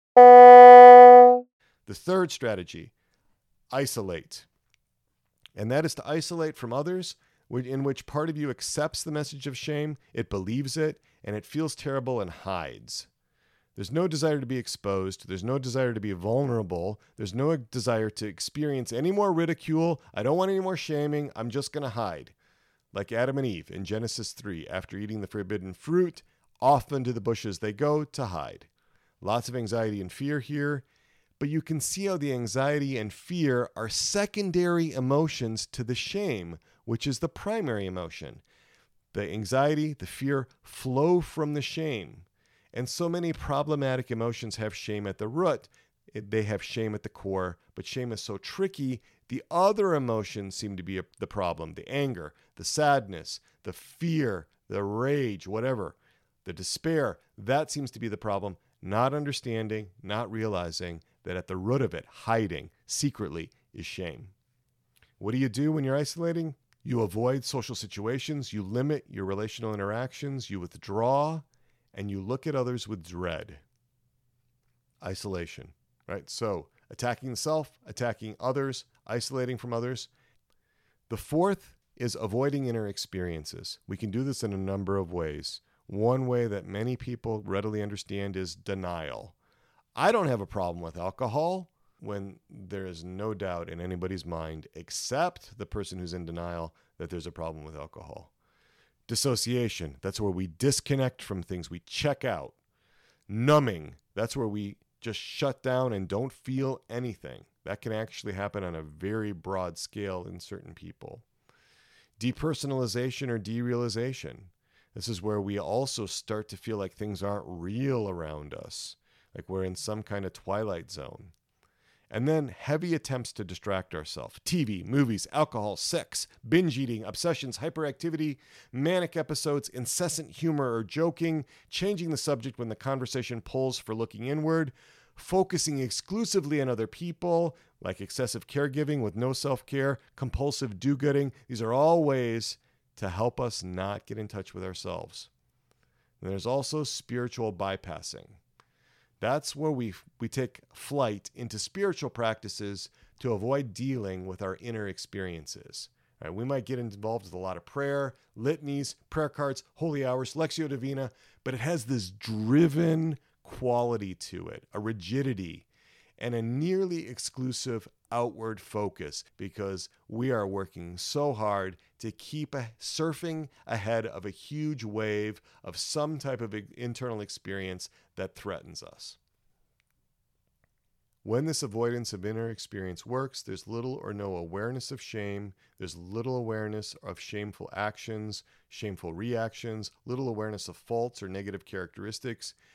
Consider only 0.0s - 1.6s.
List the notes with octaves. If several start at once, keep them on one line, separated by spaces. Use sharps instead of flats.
B3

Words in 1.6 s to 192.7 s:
The third strategy isolate. And that is to isolate from others, in which part of you accepts the message of shame, it believes it, and it feels terrible and hides. There's no desire to be exposed. There's no desire to be vulnerable. There's no desire to experience any more ridicule. I don't want any more shaming. I'm just going to hide. Like Adam and Eve in Genesis 3, after eating the forbidden fruit, off into the bushes they go to hide. Lots of anxiety and fear here, but you can see how the anxiety and fear are secondary emotions to the shame, which is the primary emotion. The anxiety, the fear flow from the shame. And so many problematic emotions have shame at the root. They have shame at the core, but shame is so tricky. The other emotions seem to be the problem the anger, the sadness, the fear, the rage, whatever, the despair. That seems to be the problem. Not understanding, not realizing that at the root of it, hiding secretly, is shame. What do you do when you're isolating? You avoid social situations, you limit your relational interactions, you withdraw, and you look at others with dread. Isolation, right? So, attacking the self, attacking others, isolating from others. The fourth is avoiding inner experiences. We can do this in a number of ways. One way that many people readily understand is denial. I don't have a problem with alcohol when there is no doubt in anybody's mind, except the person who's in denial, that there's a problem with alcohol. Dissociation, that's where we disconnect from things, we check out. Numbing, that's where we just shut down and don't feel anything. That can actually happen on a very broad scale in certain people. Depersonalization or derealization. This is where we also start to feel like things aren't real around us, like we're in some kind of twilight zone. And then heavy attempts to distract ourselves TV, movies, alcohol, sex, binge eating, obsessions, hyperactivity, manic episodes, incessant humor or joking, changing the subject when the conversation pulls for looking inward, focusing exclusively on other people, like excessive caregiving with no self care, compulsive do gooding. These are all ways to help us not get in touch with ourselves. And there's also spiritual bypassing. That's where we, we take flight into spiritual practices to avoid dealing with our inner experiences. Right, we might get involved with a lot of prayer, litanies, prayer cards, holy hours, Lectio Divina, but it has this driven quality to it, a rigidity, and a nearly exclusive outward focus because we are working so hard to keep surfing ahead of a huge wave of some type of internal experience that threatens us. When this avoidance of inner experience works, there's little or no awareness of shame. There's little awareness of shameful actions, shameful reactions, little awareness of faults or negative characteristics